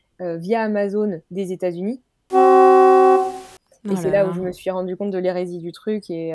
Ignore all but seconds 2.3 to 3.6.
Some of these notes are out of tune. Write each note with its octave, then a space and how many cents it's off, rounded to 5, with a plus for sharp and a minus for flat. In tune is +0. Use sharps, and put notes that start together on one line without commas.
C4 +20 F#4 +35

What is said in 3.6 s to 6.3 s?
Et oh c'est là, où je me suis rendu compte de l'hérésie du truc et,